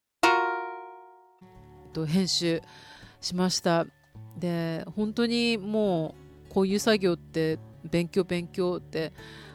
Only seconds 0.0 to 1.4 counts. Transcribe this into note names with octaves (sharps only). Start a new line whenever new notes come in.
F4 F#4 A#4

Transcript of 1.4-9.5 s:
と編集しました。で本当にもうこういう作業って勉強勉強って。